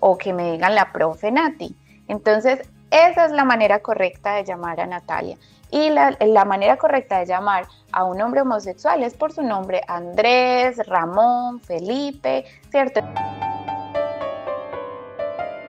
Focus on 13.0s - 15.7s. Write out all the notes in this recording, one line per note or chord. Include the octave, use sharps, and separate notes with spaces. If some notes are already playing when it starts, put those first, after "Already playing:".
Already playing: G#1 F#2 D3 E5 F#5 G#5
G5 A5
G5 A5
G5 A5
D5 E5
C#5 D#5
C5 D5
B4 C#5
D5 E5
D#5 F5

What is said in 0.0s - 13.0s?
O que me digan la profe Nati. Entonces, esa es la manera correcta de llamar a Natalia. Y la, manera correcta de llamar a un hombre homosexual es por su nombre Andrés, Ramón, Felipe, ¿cierto?